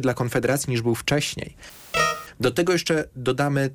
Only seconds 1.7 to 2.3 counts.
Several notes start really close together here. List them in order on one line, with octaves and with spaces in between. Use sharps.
E5 A#4 D#5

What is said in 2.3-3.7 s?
Do tego jeszcze dodamy